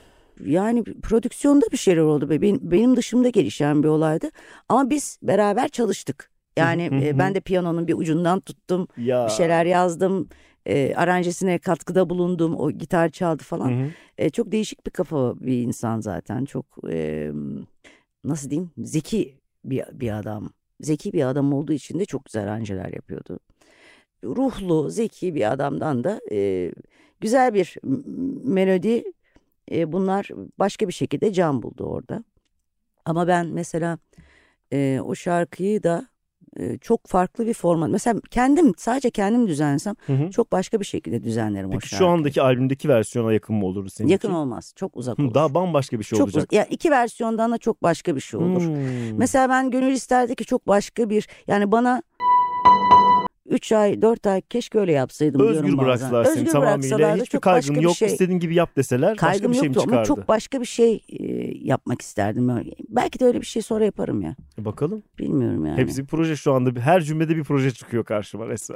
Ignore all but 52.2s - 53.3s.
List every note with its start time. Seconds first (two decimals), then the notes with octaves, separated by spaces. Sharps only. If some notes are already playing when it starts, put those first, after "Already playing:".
Already playing: B5
52.65 B5
52.91 B5